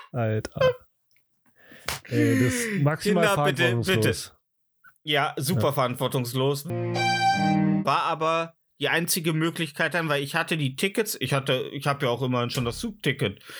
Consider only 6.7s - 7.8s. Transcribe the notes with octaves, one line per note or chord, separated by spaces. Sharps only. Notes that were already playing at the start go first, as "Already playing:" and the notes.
Already playing: A#2 F3
G5
G2 D#3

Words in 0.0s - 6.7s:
Alter. Ey, das maximal Kinder, bitte, verantwortungslos. Ja, super verantwortungslos.